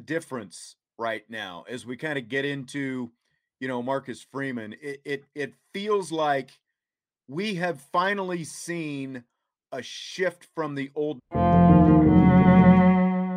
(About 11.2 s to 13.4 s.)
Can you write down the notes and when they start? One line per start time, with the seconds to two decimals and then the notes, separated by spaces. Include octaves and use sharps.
11.35 F1 F3
11.53 F1
11.69 D#2
11.88 D#2
12.05 F1 F#3
12.22 C#3
12.40 F1
12.58 F1